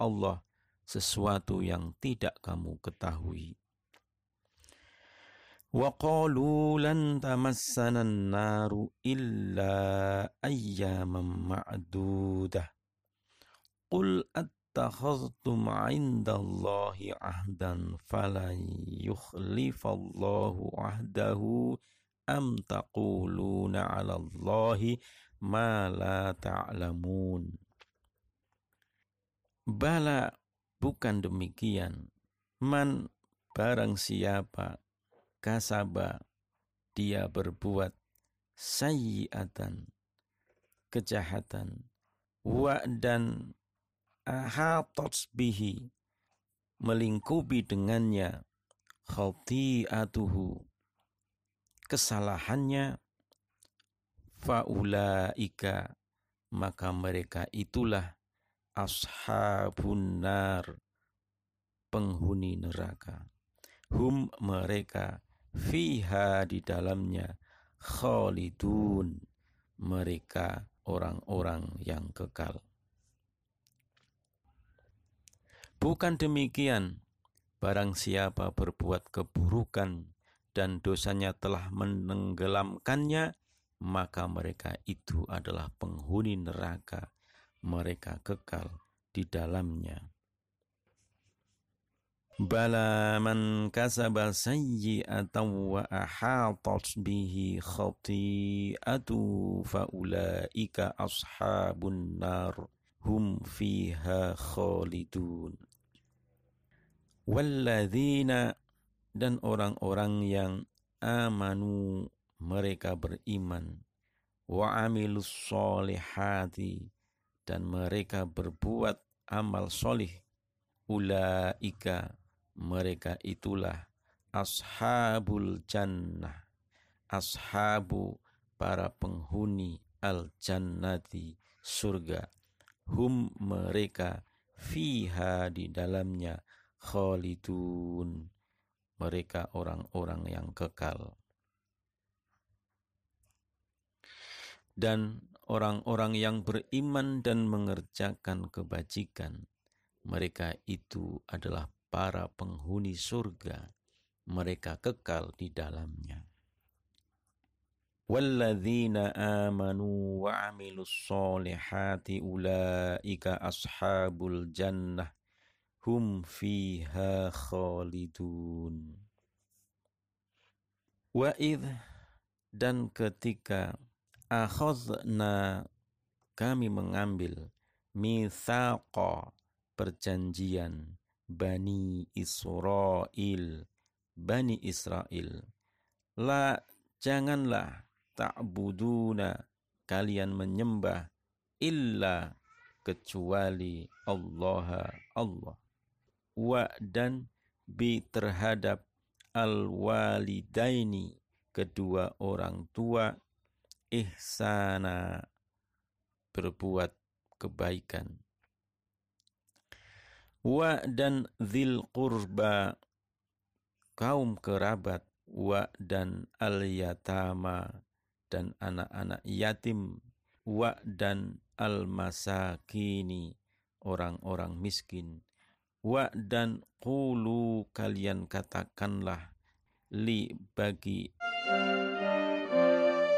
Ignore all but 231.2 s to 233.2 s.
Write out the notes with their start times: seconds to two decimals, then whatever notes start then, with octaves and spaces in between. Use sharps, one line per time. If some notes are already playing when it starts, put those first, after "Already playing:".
Already playing: F5
231.45 G3 C4
231.97 G3 D4 D#5
232.49 F3 C4 D5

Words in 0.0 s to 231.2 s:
Allah sesuatu yang tidak kamu ketahui وقالوا لن تمسنا النار إلا أياما معدودة قل اتخذتم عند الله عهدا فلن يخلف الله عهده أم تقولون على الله ما لا تعلمون Bala bukan demikian Man barang siapa kasaba dia berbuat sayyiatan kejahatan wa dan bihi melingkupi dengannya khati'atuhu kesalahannya faulaika. Maka mereka itulah ashabun nar penghuni neraka. Hum mereka fiha di dalamnya khalidun mereka orang-orang yang kekal. Bukan demikian, barang siapa berbuat keburukan dan dosanya telah menenggelamkannya, maka mereka itu adalah penghuni neraka, mereka kekal di dalamnya. Bala man kasaba sayyi'atan wa ahatat bihi khati'atu faulaika ashabun nar hum fiha khalidun. Walladzina dan orang-orang yang amanu mereka beriman wa amilus solihati dan mereka berbuat amal solih ulaika mereka itulah ashabul jannah ashabu para penghuni al jannati surga. Hum mereka fiha di dalamnya khalidun. Mereka orang-orang yang kekal. Dan orang-orang yang beriman dan mengerjakan kebajikan mereka itu adalah para penghuni surga, mereka kekal di dalamnya. Walladzina amanu wa amilus solihati ulaika ashabul jannah hum fiha khalidun. Wa idh dan ketika akhadna kami mengambil mithaqa perjanjian Bani Israel, Bani Israel. La janganlah ta'buduna kalian menyembah illa kecuali Allah Allah. Wa dan bi terhadap al walidaini kedua orang tua ihsana berbuat kebaikan wa dan zil qurba kaum kerabat wa dan al yatama dan anak-anak yatim wa dan al masakini orang-orang miskin. Wa dan qulu kalian katakanlah li bagi